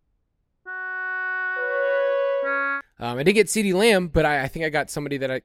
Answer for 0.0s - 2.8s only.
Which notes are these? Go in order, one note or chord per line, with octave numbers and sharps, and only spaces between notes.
F#4
B4 C#5
C#4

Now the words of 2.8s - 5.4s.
Um, I didn't get CeeDee Lamb, but I, I, think I got somebody that I,